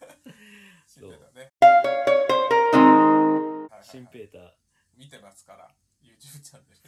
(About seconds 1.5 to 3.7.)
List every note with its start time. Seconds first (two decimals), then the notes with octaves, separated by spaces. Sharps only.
1.62 F5
1.84 C#5
2.07 C#5
2.29 C5
2.51 A#4
2.73 D#3 G#3 C4 D#4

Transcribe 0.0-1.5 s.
シンペーターね。